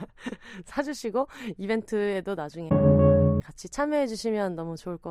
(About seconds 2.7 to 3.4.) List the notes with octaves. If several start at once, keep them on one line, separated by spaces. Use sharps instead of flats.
F2 D3 G#3 C#5
C#5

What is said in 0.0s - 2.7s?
사주시고 이벤트에도 나중에